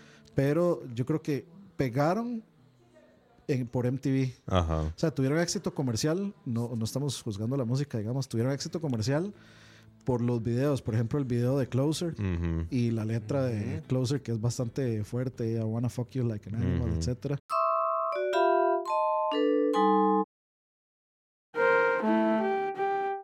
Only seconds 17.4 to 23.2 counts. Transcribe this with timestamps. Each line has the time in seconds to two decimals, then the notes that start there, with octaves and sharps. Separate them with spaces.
17.50 E5 C6 C#6 D#6 E6
18.12 F#4 D5
18.33 F4 G4 E5 F5 B5
18.85 D#5 A5 C6
19.32 D4 A4 B4
19.74 G3 D#4 A4 G#5 C6
21.56 A#4 C5
22.02 A3 E4
22.41 G4
22.76 G4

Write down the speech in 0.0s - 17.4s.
pero yo creo que pegaron en- por MTV. Ajá. O sea, tuvieron éxito comercial, no, no estamos juzgando la música, digamos, tuvieron éxito comercial por los videos, por ejemplo, el video de Closer y la letra de Closer que es bastante fuerte, I wanna fuck you like an animal, etcétera.